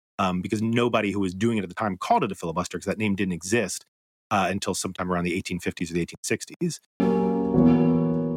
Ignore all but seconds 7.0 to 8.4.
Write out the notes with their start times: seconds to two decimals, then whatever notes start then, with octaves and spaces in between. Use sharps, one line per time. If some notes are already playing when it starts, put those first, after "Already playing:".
Already playing: F#3 A#3 C#4 G4
7.54 E3 B3 F#4 A#4 C#5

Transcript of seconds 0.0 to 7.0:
Um, because nobody who was doing it at the time called it a filibuster because that name didn't exist uh, until sometime around the 1850s or the 1860s.